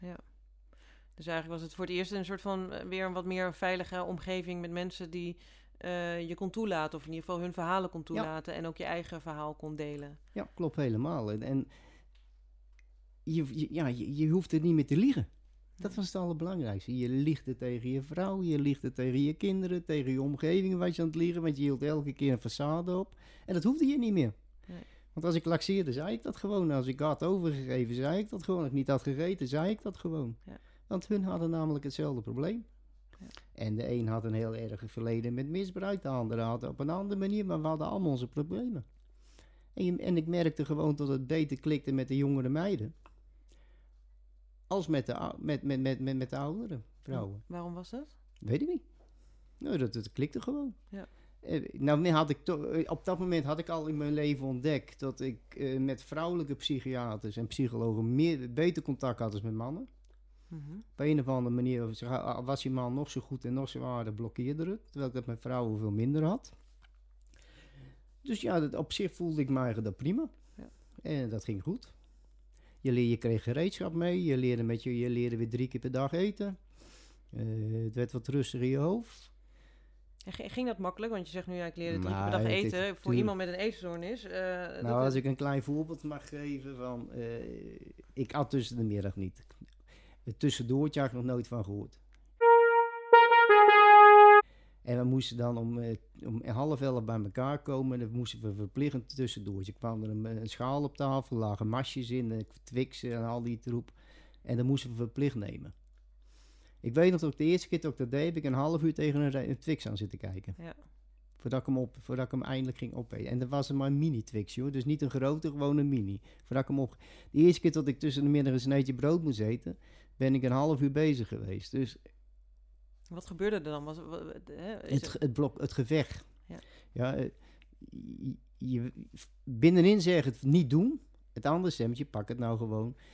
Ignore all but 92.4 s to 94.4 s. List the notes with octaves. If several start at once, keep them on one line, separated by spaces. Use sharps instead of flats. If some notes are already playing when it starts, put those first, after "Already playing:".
Already playing: A#4
A#4
A#4
G#4
G#4